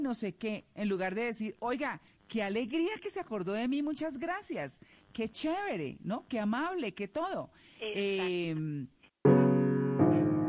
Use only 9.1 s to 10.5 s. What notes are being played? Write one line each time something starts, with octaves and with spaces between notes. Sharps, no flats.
C#3 F#3 B3
A#1 G#2 D#3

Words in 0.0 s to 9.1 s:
no sé qué. En lugar de decir, oiga, qué alegría que se acordó de mí, muchas gracias. Qué chévere, ¿no? Qué amable, qué todo. Eh,